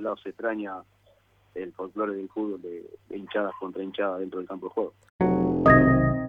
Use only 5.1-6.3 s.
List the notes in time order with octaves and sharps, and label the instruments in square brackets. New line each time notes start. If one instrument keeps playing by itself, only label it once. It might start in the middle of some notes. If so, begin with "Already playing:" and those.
[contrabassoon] F1 [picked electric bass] F#3
[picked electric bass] B1 C3 D#3 [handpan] C4 D#5 [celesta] D#6 G#6 A#6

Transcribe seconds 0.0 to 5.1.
lado se extraña el folclore del fútbol de, hinchadas contra hinchadas dentro del campo de juego.